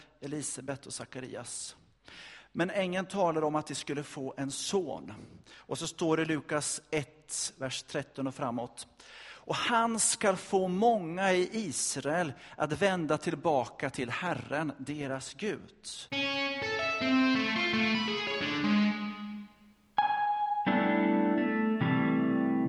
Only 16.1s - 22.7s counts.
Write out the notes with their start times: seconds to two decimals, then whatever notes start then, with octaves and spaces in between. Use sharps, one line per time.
16.13 C#4
16.62 A4
16.79 E5
17.02 C4
17.36 A3
17.56 F4
17.73 A3
17.95 B5
18.08 G#4
18.27 C#5
18.41 D3
18.64 G#3
19.98 G#5
20.67 G3 A3 B3 D4 E4
21.38 A3
21.81 C3 E3 G3 A3